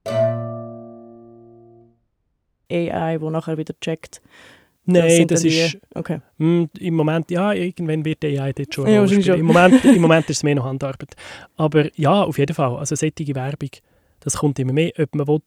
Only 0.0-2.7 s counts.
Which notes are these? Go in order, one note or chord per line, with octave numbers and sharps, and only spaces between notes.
A#2 D5 E5